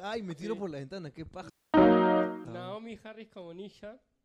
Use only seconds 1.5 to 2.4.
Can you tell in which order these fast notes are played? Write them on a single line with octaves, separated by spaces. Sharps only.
D#4 F#3 A#3